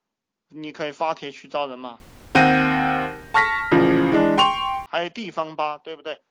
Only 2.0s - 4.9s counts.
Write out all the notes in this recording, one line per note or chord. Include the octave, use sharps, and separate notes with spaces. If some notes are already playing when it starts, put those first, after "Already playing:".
D#2 C4 F#5 G6 A#6 D#7
A5 C#6 F6 A#6 B6
A1 A#2 C#3 F3
E3 G#3 D4
G5 C6 C#6 F7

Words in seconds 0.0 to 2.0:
你可以发帖去招人嘛。